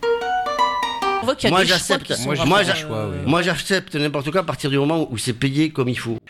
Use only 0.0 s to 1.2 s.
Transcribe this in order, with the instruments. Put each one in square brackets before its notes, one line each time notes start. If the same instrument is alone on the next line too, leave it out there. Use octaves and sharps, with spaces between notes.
[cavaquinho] A#4
F#5
D5
B5
A#5
G4